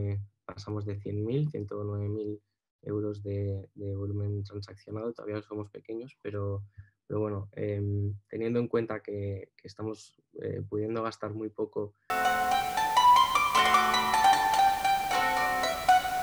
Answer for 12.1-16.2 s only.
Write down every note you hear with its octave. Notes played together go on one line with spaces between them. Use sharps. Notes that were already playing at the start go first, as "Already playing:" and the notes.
Already playing: A3 C4 F#4
F#5
G5
A5
B5
C6
D6
A3 D4 F#4 C6
C6
D6
B5
A5
G5
A5
A5
G5
G5
C4 F#4 A4 F#5
D5
E5
F#5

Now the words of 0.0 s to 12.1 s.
pasamos de 100.000, 109.000 euros de, volumen transaccionado, todavía somos pequeños, pero, pero bueno, em, teniendo en cuenta que, estamos eh, pudiendo gastar muy poco